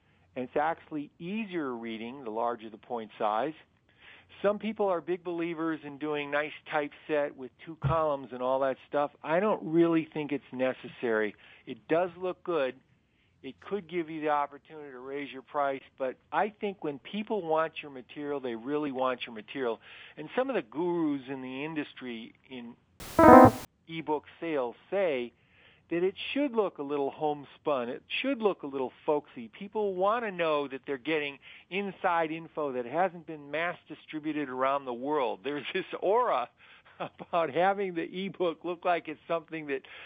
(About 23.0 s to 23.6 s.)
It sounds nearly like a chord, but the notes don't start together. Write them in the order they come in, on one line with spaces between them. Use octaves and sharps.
E4 D#4 B3 C4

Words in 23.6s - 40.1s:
ebook sales say that it should look a little homespun. It should look a little folksy. People want to know that they're getting inside info that hasn't been mass distributed around the world. There's this aura about having the ebook look like it's something that,